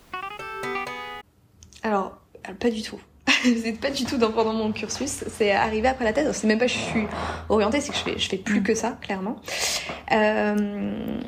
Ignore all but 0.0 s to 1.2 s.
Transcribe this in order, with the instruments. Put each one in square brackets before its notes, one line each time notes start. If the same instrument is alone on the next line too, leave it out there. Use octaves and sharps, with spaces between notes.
[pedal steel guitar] F#4
G4
G#4
[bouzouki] G4 [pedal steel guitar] A4
[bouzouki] B3
[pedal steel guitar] G4
[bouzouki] B3 [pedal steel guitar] G#4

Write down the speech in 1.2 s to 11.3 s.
Alors, pas du tout. c'est pas du tout dans, pendant mon cursus. C'est arrivé après la thèse. C'est même pas je suis orientée, c'est que je fais, je fais plus que ça, clairement. Euh,